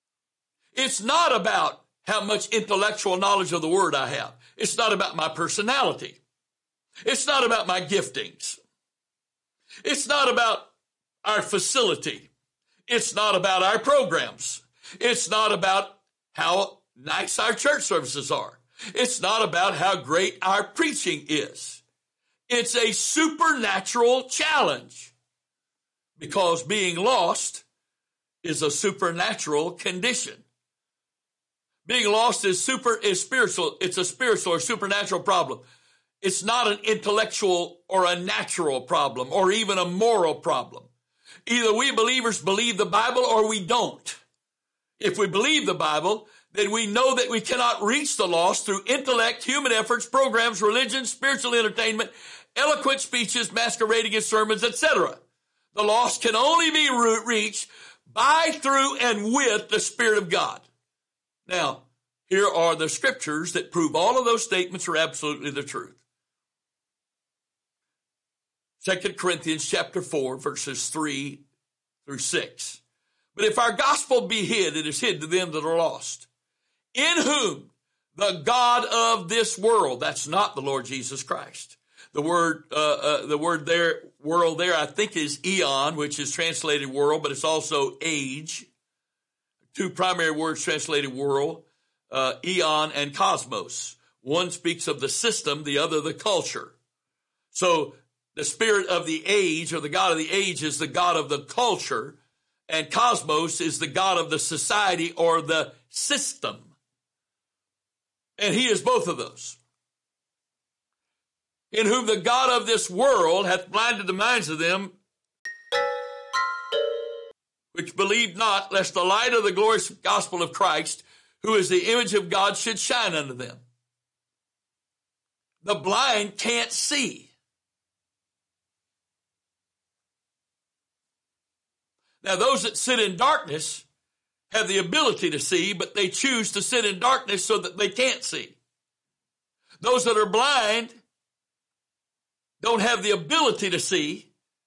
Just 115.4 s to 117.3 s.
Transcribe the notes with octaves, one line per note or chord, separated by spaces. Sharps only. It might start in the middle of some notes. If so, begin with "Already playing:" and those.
A#6
B4 C#5 G#5 E6 A6 B6
C6 E6 F6 A#6 B6
A4 A#4 C#5 D5